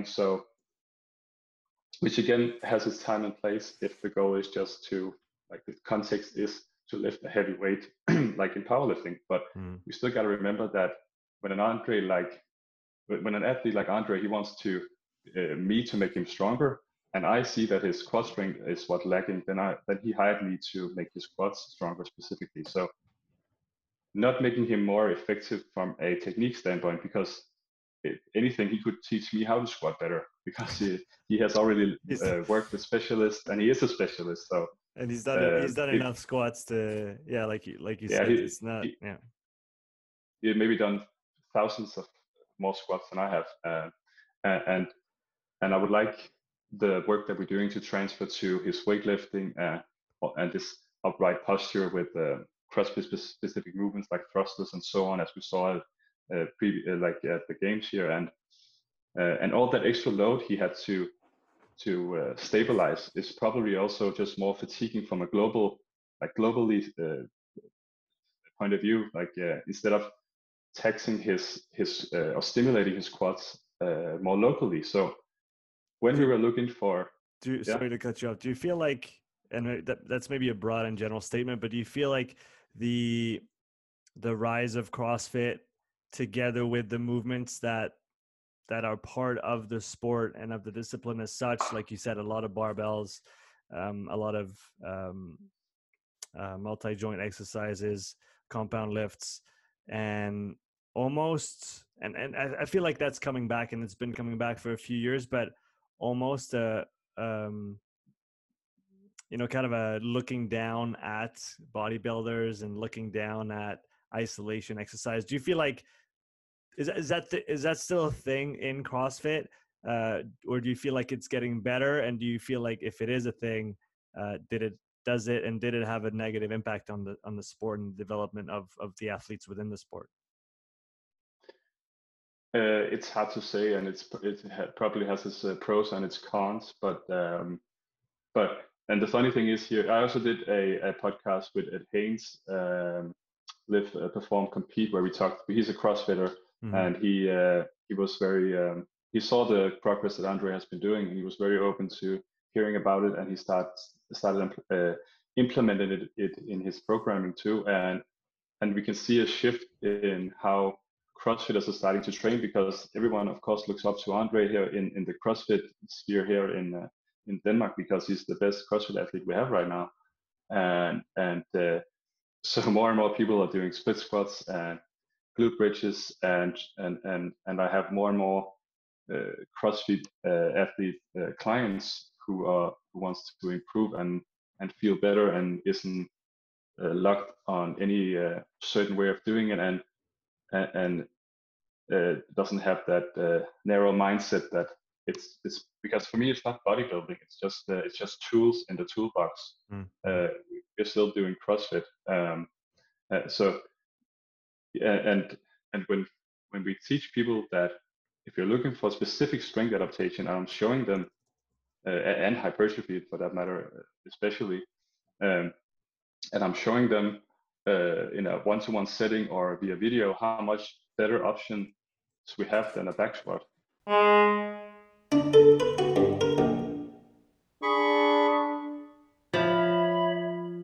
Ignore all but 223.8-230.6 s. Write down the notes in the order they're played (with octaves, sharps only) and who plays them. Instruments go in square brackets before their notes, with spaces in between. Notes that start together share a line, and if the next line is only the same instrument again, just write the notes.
[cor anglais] G#3
[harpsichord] D4
A4
B4
F#4
G2
A#4
A#1
[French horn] D4 [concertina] G#4 B5 C#6
[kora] F3 [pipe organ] C#5 E5 B5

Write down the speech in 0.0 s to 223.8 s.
So which again has its time and place if the goal is just to like the context is to lift a heavy weight like in powerlifting but mm. we still got to remember that when an andre like when an athlete like andre he wants to uh, me to make him stronger and i see that his quad strength is what lacking then i then he hired me to make his quads stronger specifically so not making him more effective from a technique standpoint because anything he could teach me how to squat better because he, he has already uh, worked with specialists and he is a specialist. So and he's done uh, he's done it, enough squats to yeah, like you like you yeah, said, he, it's not he, yeah. He maybe done thousands of more squats than I have, uh, and and I would like the work that we're doing to transfer to his weightlifting uh, and this upright posture with uh, CrossFit specific movements like thrusters and so on, as we saw uh, pre- uh, like at the games here, and uh, and all that extra load he had to to uh, stabilize is probably also just more fatiguing from a global like globally uh, point of view. Like uh, instead of taxing his his uh, or stimulating his quads uh, more locally. So when we were looking for do you, yeah. sorry to cut you off. Do you feel like and that, that's maybe a broad and general statement but do you feel like the the rise of crossfit together with the movements that that are part of the sport and of the discipline as such. Like you said, a lot of barbells, um, a lot of um, uh, multi joint exercises, compound lifts, and almost and and I, I, feel like that's coming back and it's been coming back for a few years, but almost a um, you know kind of a looking down at bodybuilders and looking down at isolation exercise. Do you feel like is that is that th- is that still a thing in CrossFit, uh, or do you feel like it's getting better? And do you feel like if it is a thing, uh, did it does it and did it have a negative impact on the on the sport and development of of the athletes within the sport? Uh, it's hard to say, and it's it probably has its uh, pros and its cons. But um, but and the funny thing is here, I also did a, a podcast with Ed Haynes, um, Live, uh, Perform, Compete, where we talked. He's a CrossFitter, mm-hmm. and he uh, he was very um, he saw the progress that Andre has been doing, and he was very open to hearing about it, and he starts started uh, implementing it, it in his programming too, and and we can see a shift in how CrossFitters are starting to train because everyone, of course, looks up to Andre here in, in the CrossFit sphere here in uh, in Denmark because he's the best CrossFit athlete we have right now, and and uh, so more and more people are doing split squats and glute bridges and and and and I have more and more uh, CrossFit uh, athlete uh, clients who are who wants to improve and and feel better and isn't uh, locked on any uh, certain way of doing it and and uh, doesn't have that narrow mindset that it's it's because for me it's not bodybuilding it's just it's just tools in the toolbox mm. we're still doing CrossFit um, so and and when when we teach people that if you're looking for specific strength adaptation, I'm showing them uh, and hypertrophy for that matter, especially, um, and I'm showing them uh, in a one-to-one setting or via video how much better options we have than a back squat,